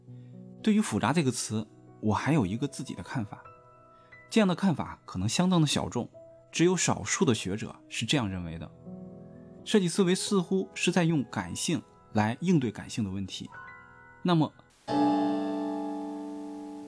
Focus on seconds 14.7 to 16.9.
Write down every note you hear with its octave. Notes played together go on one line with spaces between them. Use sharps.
G2 A3 C#4